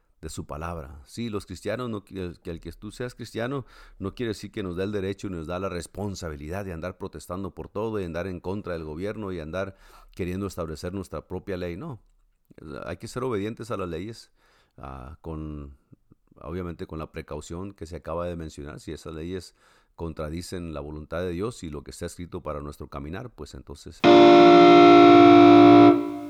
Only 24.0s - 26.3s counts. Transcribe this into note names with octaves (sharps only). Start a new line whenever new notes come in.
D4 F4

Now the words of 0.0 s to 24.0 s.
de su palabra. Sí, los cristianos, no, que el que tú seas cristiano, no quiere decir que nos da el derecho y nos da la responsabilidad de andar protestando por todo y andar en contra del gobierno y andar queriendo establecer nuestra propia ley. No, hay que ser obedientes a las leyes ah, con obviamente con la precaución que se acaba de mencionar, si esas leyes contradicen la voluntad de Dios y lo que está escrito para nuestro caminar, pues entonces